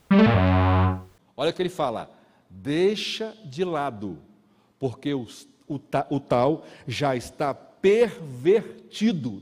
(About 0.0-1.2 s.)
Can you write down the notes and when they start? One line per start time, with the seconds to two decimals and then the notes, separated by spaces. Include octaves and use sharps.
0.11 G3
0.18 A3
0.26 A#2
0.34 F#2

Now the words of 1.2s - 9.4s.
olha que ele fala: deixa de lado, porque o, o, o tal já está pervertido.